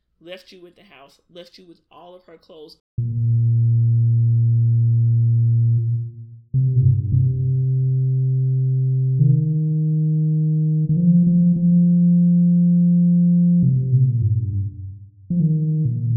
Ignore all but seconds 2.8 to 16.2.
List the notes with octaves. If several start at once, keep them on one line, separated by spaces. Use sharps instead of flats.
A#2
C3
A#2
G2
C3
D#3
D#3
F3
F3
F3
C3
A#2
G2
F3
D#3
A#2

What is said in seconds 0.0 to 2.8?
left you with the house, left you with all of her clothes.